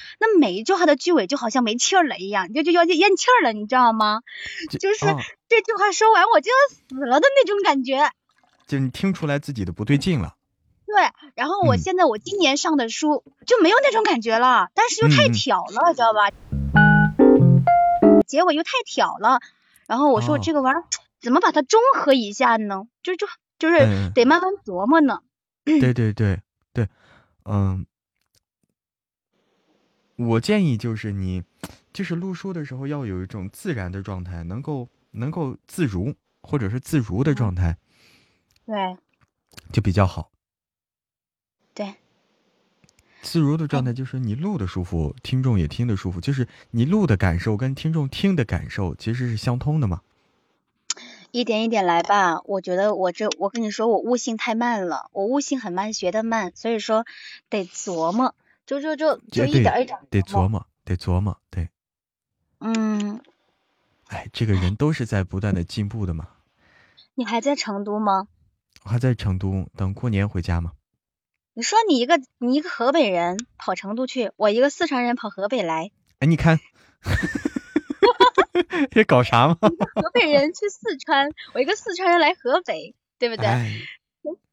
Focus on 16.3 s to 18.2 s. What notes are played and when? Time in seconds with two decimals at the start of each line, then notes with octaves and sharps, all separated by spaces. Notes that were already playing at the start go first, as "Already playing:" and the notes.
16.52 C#2
16.74 B1 D#3 G#3 G#5 F#6
17.19 C4 D4 F#4 G#4 A#4 C5
17.39 C3 F3
17.67 F5
18.02 G#3 D4 D#4 F#4 G#4 E5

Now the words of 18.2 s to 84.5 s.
结尾又太挑了。然后我说哦这个玩意儿怎么把它中和一下呢？就就就是嗯得慢慢琢磨呢。嗯对对对，嗯，我建议就是你，就是录书的时候要有一种自然的状态，能够能够自如或者是自如的状态对就比较好。对，自如的状态就是你录的舒服，听众也听得舒服，就是你录的感受跟听众听的感受其实是相通的嘛。一点一点来吧。我觉得我这，我跟你说，我悟性太慢了，我悟性很慢，学的慢，所以说得琢磨，就就就就一点一点得琢。磨，得琢磨，对，嗯，哎，这个人都是在不断的进步的嘛。你还在成都吗？我还在成都，等过年回家嘛。你说你一个你一个河北人跑成都去，我一个四川人跑河北来，哎，你看，这搞啥嘛？河北人去四川，我一个四川人来河北，对不对？哎，